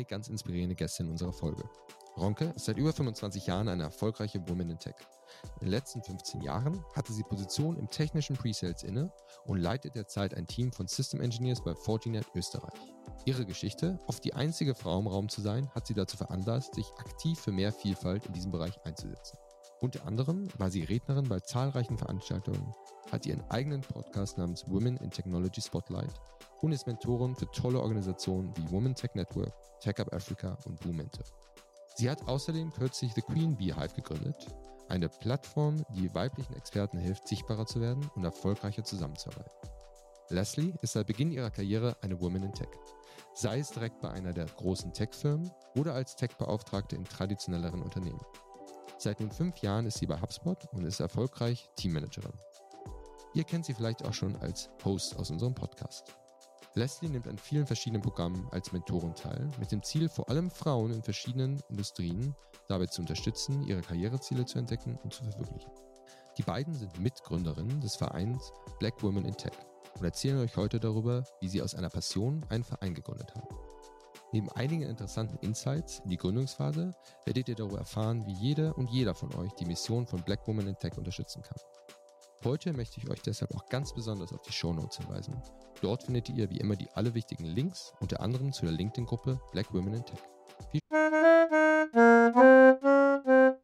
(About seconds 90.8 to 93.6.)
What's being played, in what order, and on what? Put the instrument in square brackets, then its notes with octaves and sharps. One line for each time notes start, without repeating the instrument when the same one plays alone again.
[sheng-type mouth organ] D#4
D#4
E4
D#4
A#3
B3
C4
C#4
C4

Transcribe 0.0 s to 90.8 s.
ganz inspirierende Gäste in unserer Folge. Ronke ist seit über 25 Jahren eine erfolgreiche Woman in Tech. In den letzten 15 Jahren hatte sie Position im technischen Presales inne und leitet derzeit ein Team von System Engineers bei Fortinet Österreich. Ihre Geschichte, oft die einzige Frau im Raum zu sein, hat sie dazu veranlasst, sich aktiv für mehr Vielfalt in diesem Bereich einzusetzen. Unter anderem war sie Rednerin bei zahlreichen Veranstaltungen, hat ihren eigenen Podcast namens Women in Technology Spotlight und ist Mentorin für tolle Organisationen wie Women Tech Network, Tech Up Africa und Boomente. Sie hat außerdem kürzlich The Queen Beehive gegründet, eine Plattform, die weiblichen Experten hilft, sichtbarer zu werden und erfolgreicher zusammenzuarbeiten. Leslie ist seit Beginn ihrer Karriere eine Woman in Tech. Sei es direkt bei einer der großen Tech-Firmen oder als Tech-Beauftragte in traditionelleren Unternehmen. Seit nun fünf Jahren ist sie bei HubSpot und ist erfolgreich Teammanagerin. Ihr kennt sie vielleicht auch schon als Host aus unserem Podcast. Leslie nimmt an vielen verschiedenen Programmen als Mentorin teil, mit dem Ziel, vor allem Frauen in verschiedenen Industrien dabei zu unterstützen, ihre Karriereziele zu entdecken und zu verwirklichen. Die beiden sind Mitgründerinnen des Vereins Black Women in Tech und erzählen euch heute darüber, wie sie aus einer Passion einen Verein gegründet haben. Neben einigen interessanten Insights in die Gründungsphase werdet ihr darüber erfahren, wie jede und jeder von euch die Mission von Black Women in Tech unterstützen kann. Heute möchte ich euch deshalb auch ganz besonders auf die Show Notes hinweisen. Dort findet ihr wie immer die alle wichtigen Links, unter anderem zu der LinkedIn-Gruppe Black Women in Tech. Viel